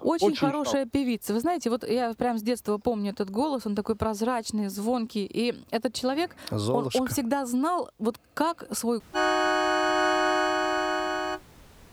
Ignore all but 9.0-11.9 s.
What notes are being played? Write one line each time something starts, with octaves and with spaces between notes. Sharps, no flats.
D#4 F#4 G#5 F#6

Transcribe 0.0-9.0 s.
очень, очень хорошая жалко. певица. Вы знаете, вот я прям с детства помню этот голос, он такой прозрачный, звонкий. И этот человек, он, он всегда знал, вот как свой